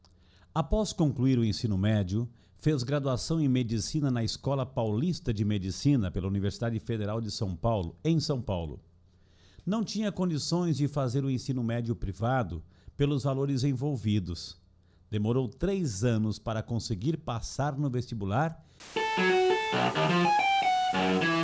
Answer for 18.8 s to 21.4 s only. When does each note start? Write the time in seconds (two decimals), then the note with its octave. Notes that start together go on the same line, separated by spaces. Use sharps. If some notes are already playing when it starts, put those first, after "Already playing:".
18.97 A4
19.17 F#3
19.30 F#4
19.50 A4
19.73 B1
19.95 D#2
20.09 F3
20.25 G#5
20.39 G5
20.63 F#5
20.94 F#2
21.22 E3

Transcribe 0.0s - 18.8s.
Após concluir o ensino médio, fez graduação em medicina na Escola Paulista de Medicina pela Universidade Federal de São Paulo, em São Paulo. Não tinha condições de fazer o ensino médio privado pelos valores envolvidos. Demorou três anos para conseguir passar no vestibular